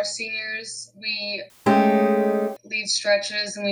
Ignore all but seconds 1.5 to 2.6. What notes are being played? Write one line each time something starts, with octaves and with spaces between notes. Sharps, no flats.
G#3 A3 C#4 D#4 G4